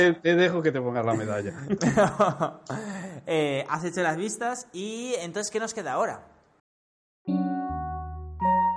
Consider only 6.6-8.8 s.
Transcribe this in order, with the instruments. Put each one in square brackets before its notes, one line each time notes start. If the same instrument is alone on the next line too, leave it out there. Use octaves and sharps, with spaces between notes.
[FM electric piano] F#3 C#4 D4 [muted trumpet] F#4
[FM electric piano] D#2
[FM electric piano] F#3 C#5 [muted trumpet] A#5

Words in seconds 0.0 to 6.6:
Te, dejo que te pongas la medalla. has hecho las vistas, y entonces, ¿qué nos queda ahora?